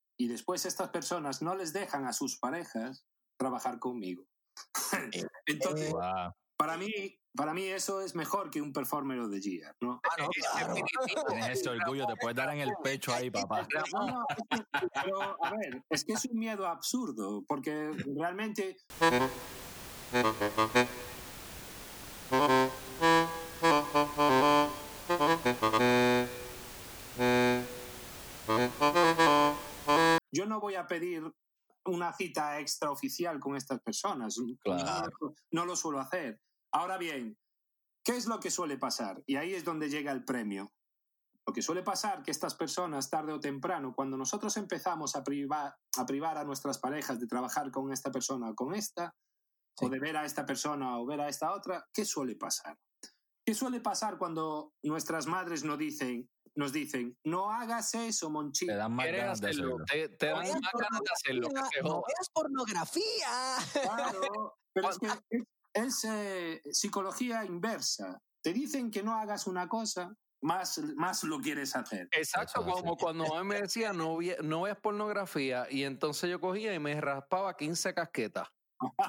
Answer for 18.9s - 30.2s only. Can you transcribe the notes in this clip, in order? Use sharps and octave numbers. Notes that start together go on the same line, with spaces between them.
E3
B2
C3
B2
A2
G#2
A2
B2
C3
D3
C3
E3
E3
D3
D3
D3
C3
D3
F3
D3
E3
B2
A2
A2
B2
B2
A2
B2
D3
F3
E3
E3
D3
D3
E3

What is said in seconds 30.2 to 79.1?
yo no voy a pedir una cita extraoficial con estas personas. Claro. No, no lo suelo hacer. Ahora bien, ¿qué es lo que suele pasar? Y ahí es donde llega el premio. Lo que suele pasar que estas personas, tarde o temprano, cuando nosotros empezamos a privar a, privar a nuestras parejas de trabajar con esta persona o con esta, o de ver a esta persona o ver a esta otra, ¿qué suele pasar? ¿Qué suele pasar cuando nuestras madres nos dicen, nos dicen no hagas eso, Te Monchito? dan más ganas de hacerlo, te, te dan más ganas de hacerlo. No veas pornografía. Claro, pero es que es, es, eh, psicología inversa. Te dicen que no hagas una cosa, más, más lo quieres hacer. Exacto, es como cuando mamá me decía no, vi- no veas pornografía y entonces yo cogía y me raspaba 15 casquetas.